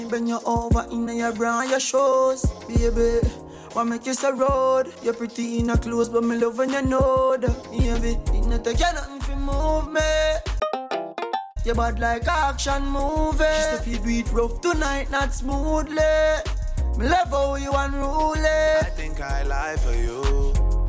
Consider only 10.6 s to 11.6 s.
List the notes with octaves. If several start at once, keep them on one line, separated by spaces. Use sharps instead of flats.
D#5
C4
E3 G3 F4
F4 A#4
G5 A5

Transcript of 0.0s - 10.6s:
bend you over in your bra and your shoes, baby. What make you so road? You're pretty in a clothes, but me love when you know that, baby. It not take you nothing to move me.